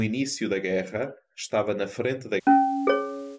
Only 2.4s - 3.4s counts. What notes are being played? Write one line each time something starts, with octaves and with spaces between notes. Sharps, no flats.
C#4
G#4 C#5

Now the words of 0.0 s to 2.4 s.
início da guerra, estava na frente da